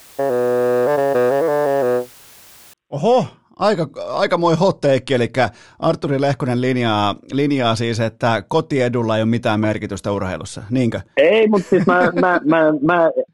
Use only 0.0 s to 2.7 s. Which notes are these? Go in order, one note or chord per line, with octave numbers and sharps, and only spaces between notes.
C#3
B2
D3
C#3
B2
C#3
E3
D3
C#3
B2